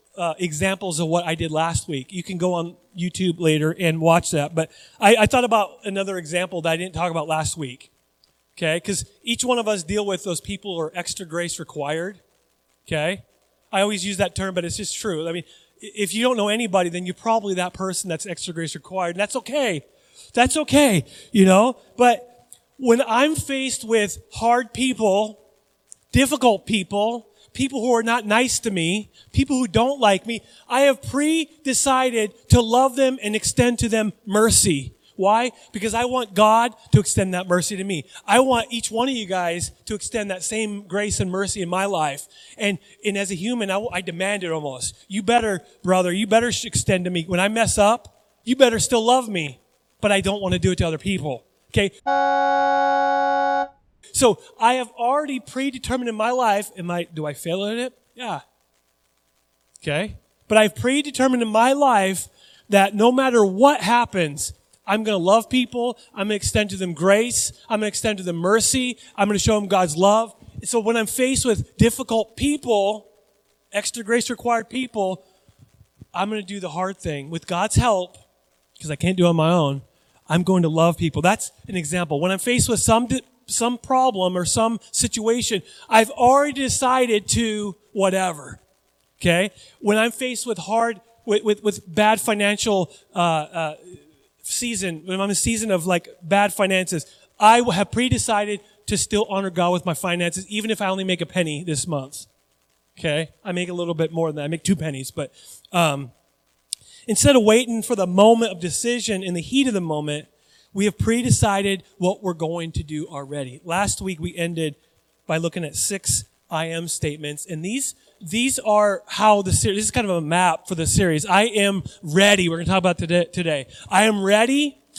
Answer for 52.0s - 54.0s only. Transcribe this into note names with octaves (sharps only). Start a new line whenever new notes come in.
C#4 F#5